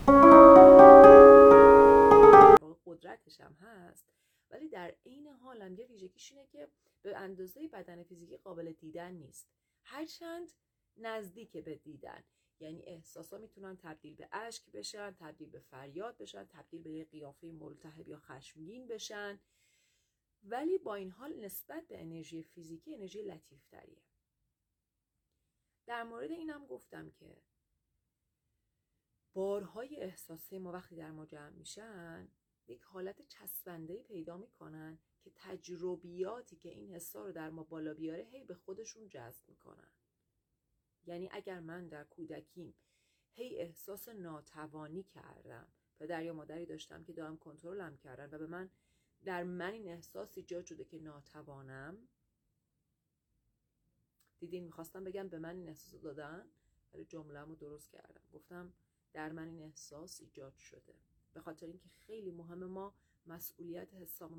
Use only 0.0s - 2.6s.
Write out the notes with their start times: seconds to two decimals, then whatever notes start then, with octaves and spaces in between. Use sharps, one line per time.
0.08 C#4
0.23 E4
0.31 D#4
0.55 F#4
0.79 G4
1.04 G#4
1.51 A#4
2.11 G#4
2.23 A4
2.33 G4
2.41 G#4